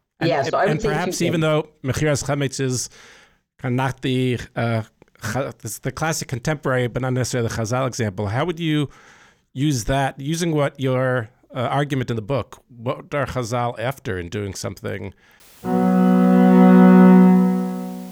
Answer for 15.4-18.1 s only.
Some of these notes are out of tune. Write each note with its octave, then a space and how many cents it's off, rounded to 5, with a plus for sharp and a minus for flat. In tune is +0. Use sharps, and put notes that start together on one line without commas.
F#3 +0 B3 +0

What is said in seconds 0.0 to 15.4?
And, yeah, so and, perhaps even though Mechiras Chametz is kind of not the uh, the classic contemporary, but not necessarily the Chazal example, how would you use that using what your uh, argument in the book? What are Chazal after in doing something?